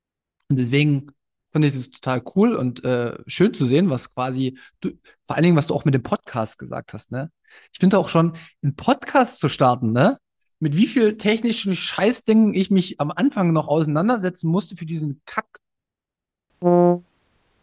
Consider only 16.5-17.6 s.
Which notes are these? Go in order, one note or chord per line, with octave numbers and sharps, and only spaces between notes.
F3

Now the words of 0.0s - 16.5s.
Und deswegen fand ich das total cool und äh, schön zu sehen, was quasi, du, vor allen Dingen, was du auch mit dem Podcast gesagt hast, ne? Ich finde auch schon, einen Podcast zu starten, ne? Mit wie viel technischen Scheißdingen ich mich am Anfang noch auseinandersetzen musste für diesen Kack